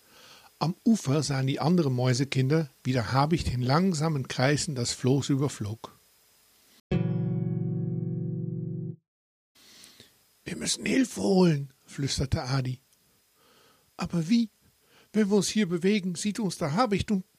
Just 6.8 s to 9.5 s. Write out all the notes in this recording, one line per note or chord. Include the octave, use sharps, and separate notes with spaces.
A#2 C#3 E3 F#3